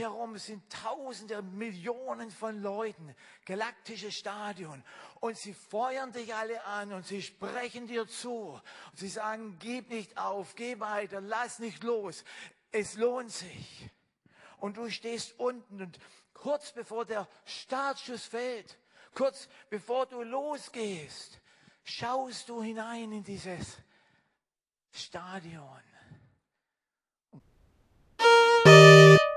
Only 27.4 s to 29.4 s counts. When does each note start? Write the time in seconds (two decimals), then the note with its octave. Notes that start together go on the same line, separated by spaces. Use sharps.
28.20 A#4
28.65 D#3 G4 D5 D#5 A6